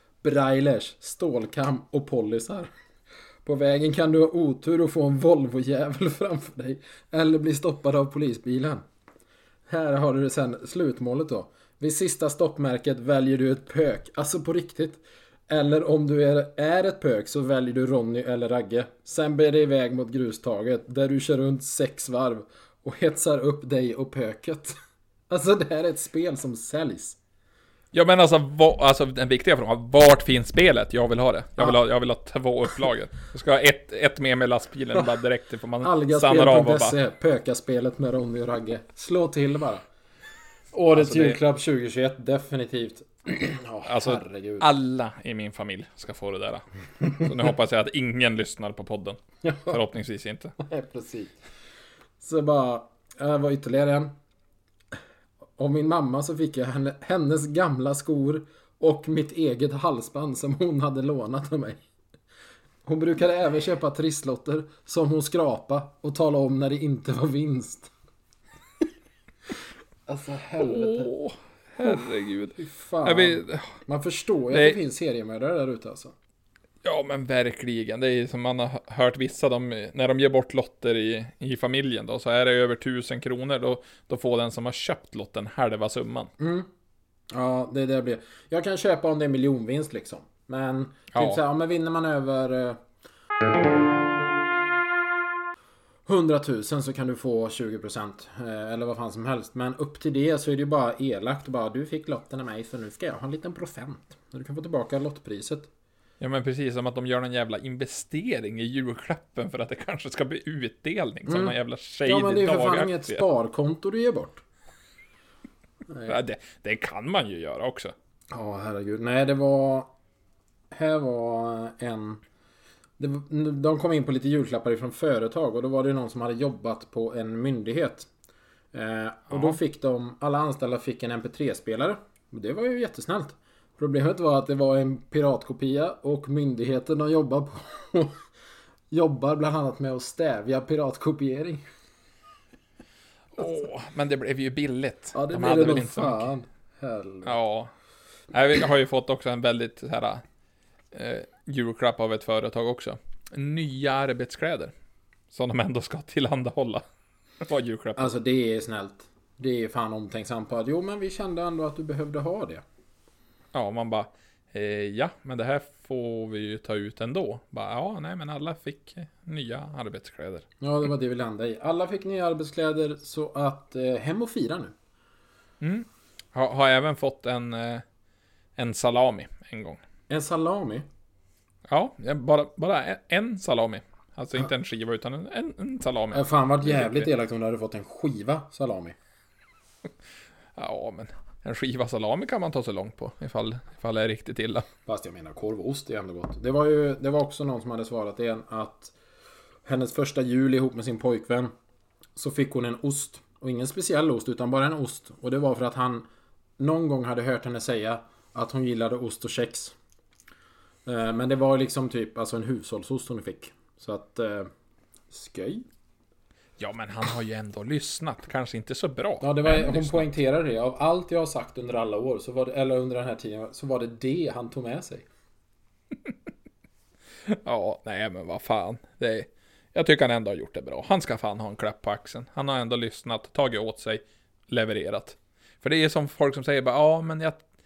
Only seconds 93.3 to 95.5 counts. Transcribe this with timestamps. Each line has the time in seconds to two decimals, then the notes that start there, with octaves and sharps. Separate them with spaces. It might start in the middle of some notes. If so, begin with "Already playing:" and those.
Already playing: G#4
93.41 A2
93.54 F3
93.64 D3 F4